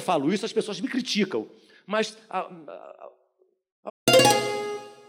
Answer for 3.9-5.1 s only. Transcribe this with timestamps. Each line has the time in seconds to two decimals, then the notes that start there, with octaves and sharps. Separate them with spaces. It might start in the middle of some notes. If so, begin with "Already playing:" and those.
4.08 F5
4.13 C5
4.19 C#5
4.25 G#5
4.30 G#4